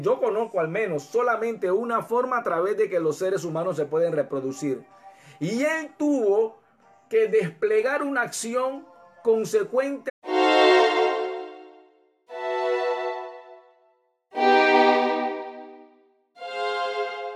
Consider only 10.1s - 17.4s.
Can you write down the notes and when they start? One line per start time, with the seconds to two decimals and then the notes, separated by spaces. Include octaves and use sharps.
10.28 D#4 F#4 A4 C5 F5
12.32 F#4 B4 E5 A5
14.36 B3 D#4 G4
16.40 G#4 C5 F5